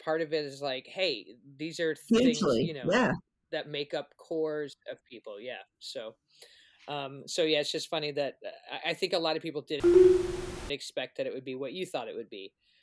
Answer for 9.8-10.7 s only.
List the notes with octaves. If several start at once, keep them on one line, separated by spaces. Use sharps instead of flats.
F4
F#4
F#4